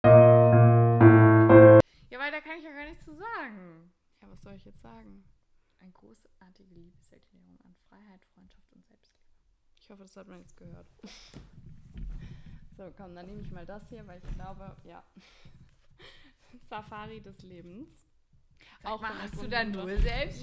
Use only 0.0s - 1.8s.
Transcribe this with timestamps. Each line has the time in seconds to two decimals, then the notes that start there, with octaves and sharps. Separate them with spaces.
0.04 A#2 D#5
0.52 A#2
1.01 A2
1.49 A2 C5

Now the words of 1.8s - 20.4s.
Ja, weil da kann ich ja gar nichts zu sagen. Ja, was soll ich jetzt sagen? Eine großartige Liebeserklärung an Freiheit, Freundschaft und Selbstliebe. Ich hoffe, das hat man jetzt gehört. So, komm, dann nehme ich mal das hier, weil ich glaube, ja. Safari des Lebens. Sag auch mal, hast du da null selbst?